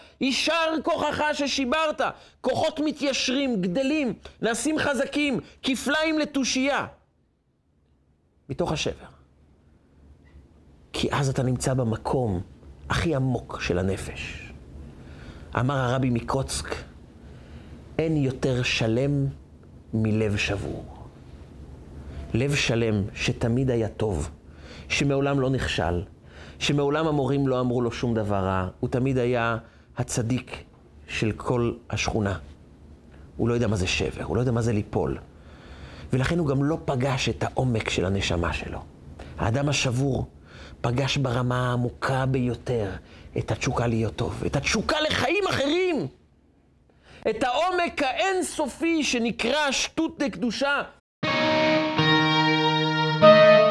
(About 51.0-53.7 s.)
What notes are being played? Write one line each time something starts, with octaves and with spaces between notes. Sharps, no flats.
D#4 C#5
D#3 A#4
A3 D#5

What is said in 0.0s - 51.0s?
יישר כוחך ששיברת. כוחות מתיישרים, גדלים, נעשים חזקים, כפליים לתושייה. מתוך השבר. כי אז אתה נמצא במקום הכי עמוק של הנפש. אמר הרבי מקוצק, אין יותר שלם מלב שבור. לב שלם שתמיד היה טוב, שמעולם לא נכשל, שמעולם המורים לא אמרו לו שום דבר רע, הוא תמיד היה הצדיק של כל השכונה. הוא לא יודע מה זה שבר, הוא לא יודע מה זה ליפול. ולכן הוא גם לא פגש את העומק של הנשמה שלו. האדם השבור פגש ברמה העמוקה ביותר את התשוקה להיות טוב, את התשוקה לחיים אחרים. את העומק האינסופי שנקרא שטות לקדושה,